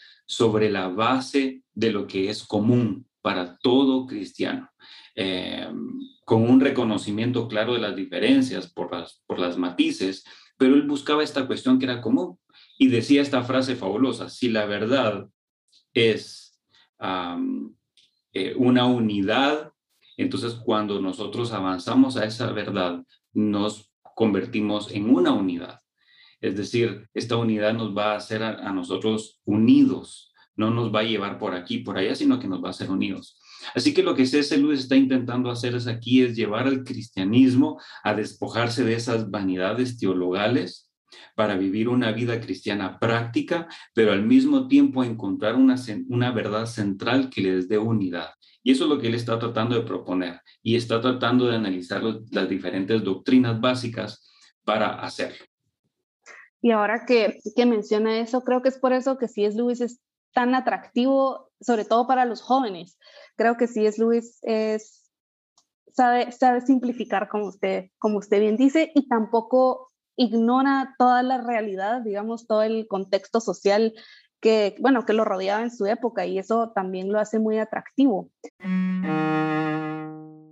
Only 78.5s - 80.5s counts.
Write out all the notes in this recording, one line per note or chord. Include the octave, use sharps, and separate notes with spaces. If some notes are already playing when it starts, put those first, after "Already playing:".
F#3
D#3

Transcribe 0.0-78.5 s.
sobre la base de lo que es común para todo cristiano, eh, con un reconocimiento claro de las diferencias por las, por las matices, pero él buscaba esta cuestión que era común y decía esta frase fabulosa, si la verdad es eh, una unidad, entonces cuando nosotros avanzamos a esa verdad, nos convertimos en una unidad. Es decir, esta unidad nos va a hacer a, nosotros unidos, no nos va a llevar por aquí, por allá, sino que nos va a hacer unidos. Así que lo que C.S. Lewis está intentando hacer es aquí es llevar al cristianismo a despojarse de esas vanidades teologales para vivir una vida cristiana práctica, pero al mismo tiempo encontrar una, una verdad central que les dé unidad. Y eso es lo que él está tratando de proponer y está tratando de analizar las diferentes doctrinas básicas para hacerlo. Y ahora que, que menciona eso, creo que es por eso que si es Lewis es tan atractivo, sobre todo para los jóvenes. Creo que si es Luis es, sabe, sabe simplificar, como usted, como usted bien dice, y tampoco ignora toda la realidad, digamos, todo el contexto social que, bueno, que lo rodeaba en su época y eso también lo hace muy atractivo.